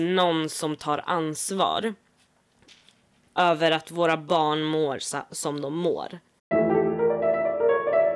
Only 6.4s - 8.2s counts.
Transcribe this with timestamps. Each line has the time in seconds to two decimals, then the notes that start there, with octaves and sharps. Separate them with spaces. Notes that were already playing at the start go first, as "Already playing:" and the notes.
6.51 F2 E3 A3 E5
6.70 G4
6.74 A4
6.99 A#4
7.10 D5
7.22 E5
7.34 E5
7.45 D5
7.60 A#4
7.69 C#5
7.87 D5
7.93 E5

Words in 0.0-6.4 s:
någon som tar ansvar över att våra barn mår som de mår.